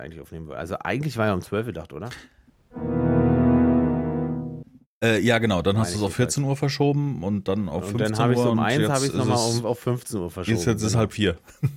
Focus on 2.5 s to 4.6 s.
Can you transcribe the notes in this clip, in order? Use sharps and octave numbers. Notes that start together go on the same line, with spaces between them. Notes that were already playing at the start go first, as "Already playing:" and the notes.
E2 B2 D#3 E3 A#3 B3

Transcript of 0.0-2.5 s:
eigentlich aufnehmen wollten. Also eigentlich war ja um zwölf gedacht, oder?